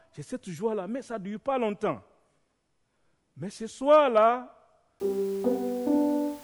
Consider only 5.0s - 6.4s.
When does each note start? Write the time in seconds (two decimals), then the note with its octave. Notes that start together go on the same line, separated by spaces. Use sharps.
5.01 G3
5.44 B3
5.86 D4